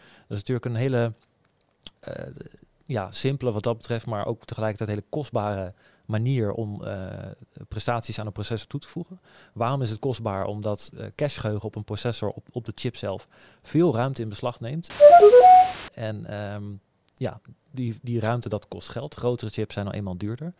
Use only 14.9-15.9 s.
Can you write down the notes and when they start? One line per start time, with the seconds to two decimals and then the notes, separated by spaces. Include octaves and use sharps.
15.00 D5
15.11 F5
15.21 G#4
15.32 B4
15.42 F#5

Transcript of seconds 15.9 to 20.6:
En ehm, ja, die, die ruimte dat kost geld. Grotere chips zijn al eenmaal duurder.